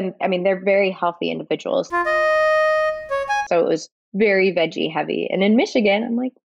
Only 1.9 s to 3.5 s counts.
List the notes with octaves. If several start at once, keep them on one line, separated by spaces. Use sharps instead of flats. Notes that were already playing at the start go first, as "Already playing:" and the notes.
F4
D#5
C#5
G#5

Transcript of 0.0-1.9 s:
And I mean, they're very healthy individuals.